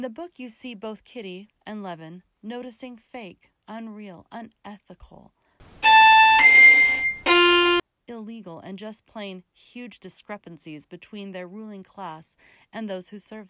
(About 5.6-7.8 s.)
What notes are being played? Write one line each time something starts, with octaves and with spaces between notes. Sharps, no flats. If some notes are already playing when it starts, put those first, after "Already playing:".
A5
C7
F4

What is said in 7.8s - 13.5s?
illegal, and just plain huge discrepancies between their ruling class and those who serve